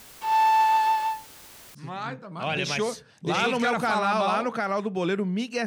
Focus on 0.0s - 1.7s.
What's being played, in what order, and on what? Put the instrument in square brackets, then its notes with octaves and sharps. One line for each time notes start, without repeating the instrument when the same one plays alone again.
[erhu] A5